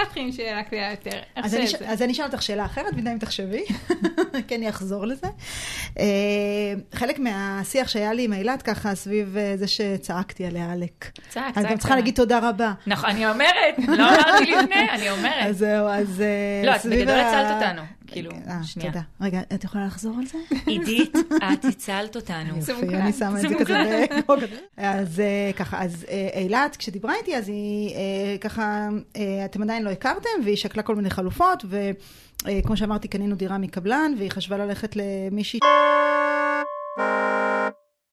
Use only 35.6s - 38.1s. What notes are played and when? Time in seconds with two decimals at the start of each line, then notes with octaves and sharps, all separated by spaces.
35.62 D4 C#5 D5 C6 C#6
36.98 G#3 C4 A#4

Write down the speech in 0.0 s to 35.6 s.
להתחיל עם שאלה קלילה יותר. אז אני אשאל אותך שאלה אחרת, בינתיים תחשבי, כן, אני אחזור לזה. חלק מהשיח שהיה לי עם אילת ככה, סביב זה שצעקתי עליה עלק. צעק, צעק. אז גם צריכה להגיד תודה רבה. נכון, אני אומרת, לא אמרתי לפני, אני אומרת. אז זהו, אז... לא, את בגדול הצלת אותנו. כאילו, שנייה. תודה. רגע, את יכולה לחזור על זה? עידית, את הצלת אותנו. יופי, אני שמה את זה כזה אז ככה, אז אילת, כשדיברה איתי, אז היא ככה, אתם עדיין לא הכרתם, והיא שקלה כל מיני חלופות, וכמו שאמרתי, קנינו דירה מקבלן, והיא חשבה ללכת למישהי